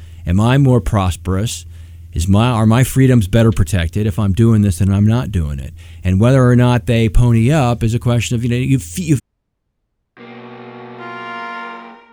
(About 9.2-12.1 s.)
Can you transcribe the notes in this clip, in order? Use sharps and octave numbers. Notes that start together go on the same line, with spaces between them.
F#2 B2 A#3
F4 A#4